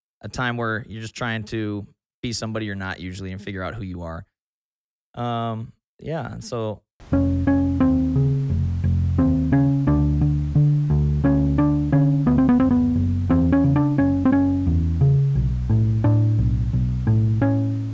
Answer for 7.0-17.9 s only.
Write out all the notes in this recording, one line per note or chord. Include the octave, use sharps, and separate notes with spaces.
F1 C#4
F1 C#4
D#2 C4
C#3
F1
F1
D#2 C4
C#3 C#4
D2 D4
D3
D3
D2
D2 C#4
D3 D4
D3 C#4
D2 B3
C4
B3
F#1 C4
B3
F#1
E2 C4
C#4
C#3
D4
F#1 C#4
C4
F#1 C#4
E2
C#3
B1
A2
A2 D4
B1
B1
A2
A2 C#4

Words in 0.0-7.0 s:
a time where you're just trying to be somebody you're not usually and figure out who you are. Um, yeah, and so